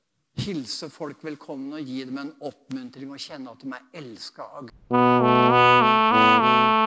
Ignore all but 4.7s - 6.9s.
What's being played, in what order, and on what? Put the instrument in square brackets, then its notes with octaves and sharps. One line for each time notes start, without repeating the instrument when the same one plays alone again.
[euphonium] B2 [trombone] B3
[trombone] A3
B3
A3
[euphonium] A2 [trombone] B3
[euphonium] B2 [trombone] A3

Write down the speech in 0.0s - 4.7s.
hilse folk velkommen og gi dem en oppmuntring og kjenne at de er elska av